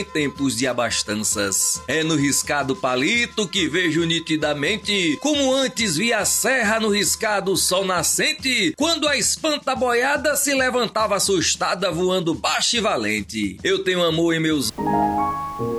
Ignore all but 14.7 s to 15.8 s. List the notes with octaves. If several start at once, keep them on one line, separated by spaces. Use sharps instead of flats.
D#3 G#3 A#5
G#5
F5
G#5
C#6
A#2 A#3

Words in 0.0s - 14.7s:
tempos de abastanças. É no riscado palito que vejo nitidamente, como antes via a serra no riscado sol nascente, quando a espanta boiada se levantava assustada voando baixo e valente. Eu tenho amor em meus